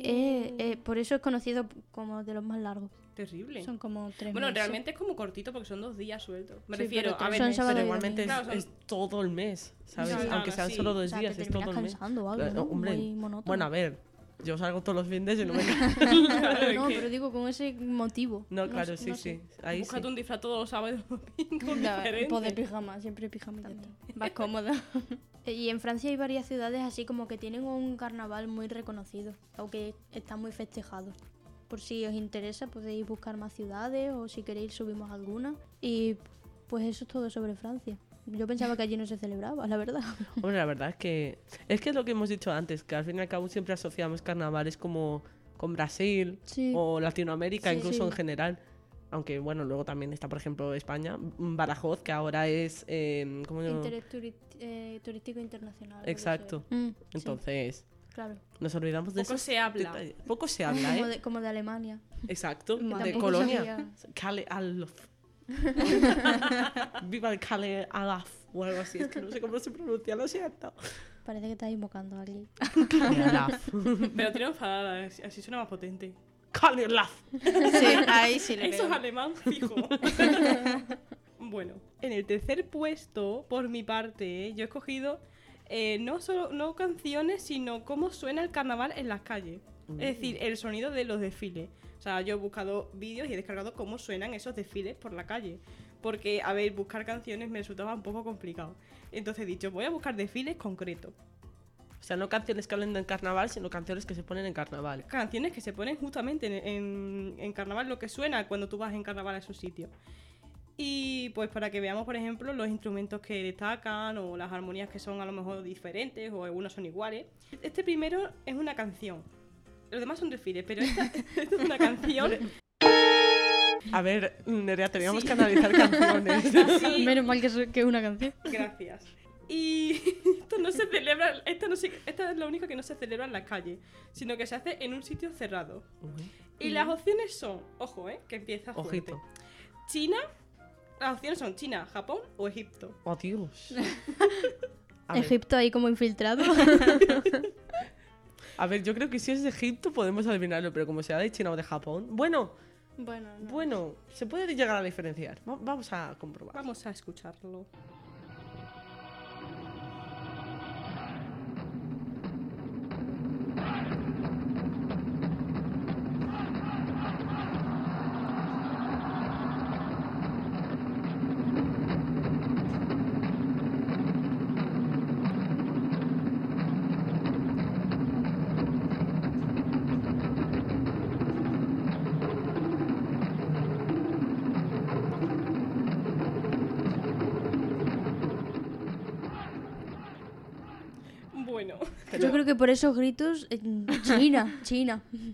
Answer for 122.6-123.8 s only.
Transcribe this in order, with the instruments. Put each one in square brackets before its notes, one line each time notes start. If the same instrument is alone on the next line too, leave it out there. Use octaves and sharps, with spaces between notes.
[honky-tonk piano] D#4 A4 [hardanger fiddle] A#4 [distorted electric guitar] G#5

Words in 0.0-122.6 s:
Eh, eh, por eso es conocido como de los más largos. Terrible. Son como tres Bueno, meses. realmente es como cortito porque son dos días sueltos. Me Sí, refiero, pero a ver, Pero y igualmente es, Claro, son- es todo el mes, ¿sabes? Sí, Aunque sean sí. solo dos O sea, días, te es todo el mes. algo, Claro, ¿no? hombre, Muy monótono. bueno, a ver, yo salgo todos los fines y no me no, que- pero digo con ese motivo. No, claro, sé- sí, no sí. sé. Ahí sí. Búscate un disfraz todos los sábados domingos pues de pijama, siempre pijama. Vas cómoda. Y en Francia hay varias ciudades así como que tienen un carnaval muy reconocido, aunque está muy festejado. Por si os interesa podéis buscar más ciudades o si queréis subimos algunas. Y pues eso es todo sobre Francia. Yo pensaba que allí no se celebraba, la verdad. Hombre, la verdad es que es que es lo que hemos dicho antes, que al fin y al cabo siempre asociamos carnavales como con Brasil Sí. o Latinoamérica, Sí. incluso Sí. en general. Aunque bueno, luego también está, por ejemplo, España, Badajoz, que ahora es... eh, ¿cómo se llama? Interés turi- eh, turístico internacional. Exacto. Mm, Entonces, claro. nos olvidamos de Poco esos se habla. detalles. Poco se habla, Como ¿eh? de, como de Alemania. Exacto, de Colonia. Alof. Viva el Kale Alaf o algo así, es que no sé cómo se pronuncia, lo siento. Parece que estás invocando a alguien. Kale Alaf. Pero tiene enfadada, así así suena más potente. Kale Alaf. Sí, ahí sí le Eso es alemán fijo. bueno, en el tercer puesto, por mi parte, yo he escogido eh, no solo no canciones, sino cómo suena el carnaval en las calles. Es decir, el sonido de los desfiles. O sea, yo he buscado vídeos y he descargado cómo suenan esos desfiles por la calle. Porque, a ver, buscar canciones me resultaba un poco complicado. Entonces he dicho, voy a buscar desfiles concretos. O sea, no canciones que hablen del carnaval, sino canciones que se ponen en carnaval. canciones que se ponen justamente en, en- en carnaval, lo que suena cuando tú vas en carnaval a esos sitios. Y pues para que veamos, por ejemplo, los instrumentos que destacan o las armonías que son a lo mejor diferentes o algunos son iguales. Este primero es una canción. Los demás son desfiles, pero esta, esta es una canción.